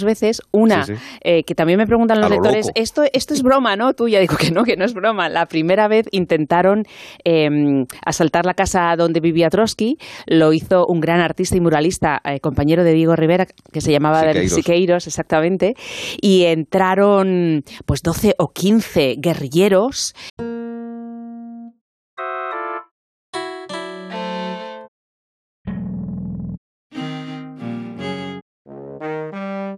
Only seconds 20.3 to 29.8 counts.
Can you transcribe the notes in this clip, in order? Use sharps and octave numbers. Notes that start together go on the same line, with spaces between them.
A#3
F#4 C5 E5 D#6
E4 F4 A4 D5
E4 F#4 G#6
F#3 D4 E4
A3 C5
E1 F#3 G#3 A3
D#3 C4 D#4
A#2 F3 G3
F#2 C#3 G#4
C#2
D#3
G3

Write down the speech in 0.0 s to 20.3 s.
veces. Una, sí, sí. Eh, que también me preguntan los lectores, esto, esto es broma, ¿no? Tú ya digo que no, que no es broma. La primera vez intentaron eh, asaltar la casa donde vivía Trotsky. Lo hizo un gran artista y muralista, eh, compañero de Diego Rivera, que se llamaba Siqueiros. Siqueiros, exactamente, y entraron pues 12 o 15 guerrilleros,